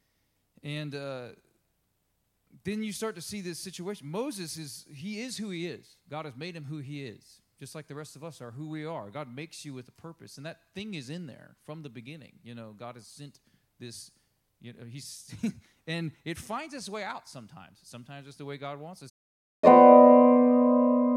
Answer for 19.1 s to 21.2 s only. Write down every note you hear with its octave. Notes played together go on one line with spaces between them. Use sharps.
B3 C5 D5 D#5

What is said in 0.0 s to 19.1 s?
And uh, then you start to see this situation. Moses is, he is who he is. God has made him who he is just like the rest of us are who we are. God makes you with a purpose, and that thing is in there from the beginning. You know, God has sent this. You know, he's and it finds its way out sometimes. Sometimes it's the way God wants it.